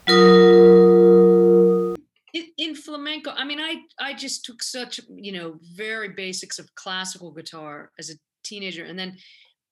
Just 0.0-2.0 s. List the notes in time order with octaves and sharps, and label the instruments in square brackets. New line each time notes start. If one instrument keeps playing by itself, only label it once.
[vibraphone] F#3 F4 A#4 D#6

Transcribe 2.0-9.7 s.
no. In, in flamenco, I mean, I I just took such you know very basics of classical guitar as a teenager, and then